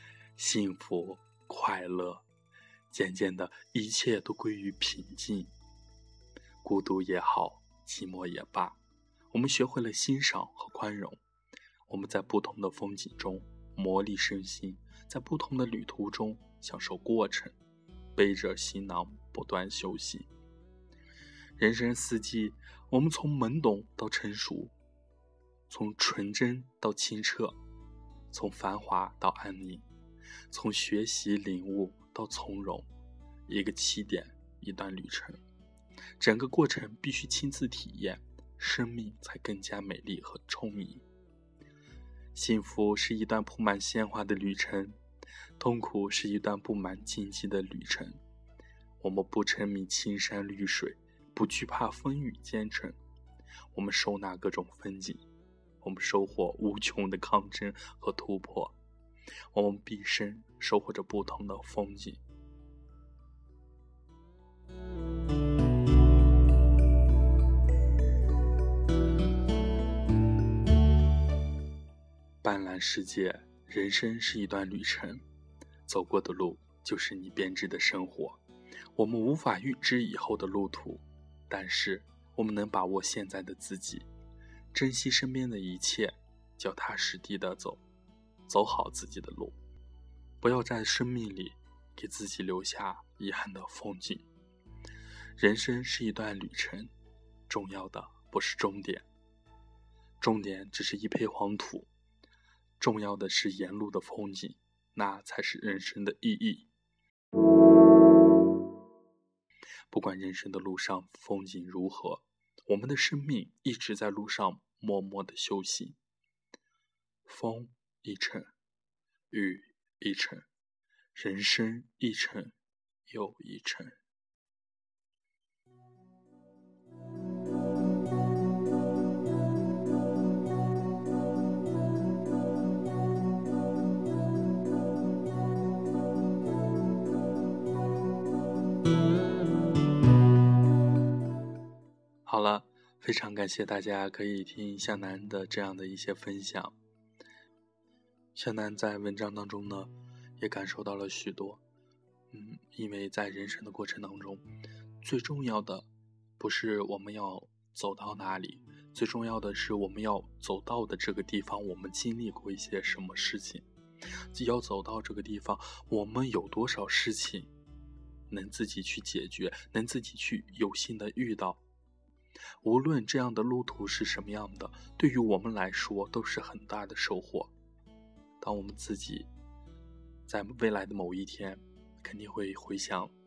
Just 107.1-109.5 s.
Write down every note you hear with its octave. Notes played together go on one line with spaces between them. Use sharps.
F#2 E3 A3 E4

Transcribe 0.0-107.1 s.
幸福，快乐，渐渐的，一切都归于平静。孤独也好，寂寞也罢，我们学会了欣赏和宽容。我们在不同的风景中磨砺身心，在不同的旅途中享受过程。背着行囊不断休息。人生四季，我们从懵懂到成熟，从纯真到清澈，从繁华到安宁，从学习领悟到从容。一个起点，一段旅程，整个过程必须亲自体验，生命才更加美丽和充盈。幸福是一段铺满鲜花的旅程。痛苦是一段布满荆棘的旅程，我们不沉迷青山绿水，不惧怕风雨兼程，我们收纳各种风景，我们收获无穷的抗争和突破，我们毕生收获着不同的风景。斑斓世界，人生是一段旅程。走过的路就是你编织的生活，我们无法预知以后的路途，但是我们能把握现在的自己，珍惜身边的一切，脚踏实地的走，走好自己的路，不要在生命里给自己留下遗憾的风景。人生是一段旅程，重要的不是终点，终点只是一片黄土，重要的是沿路的风景，那才是人生的意义。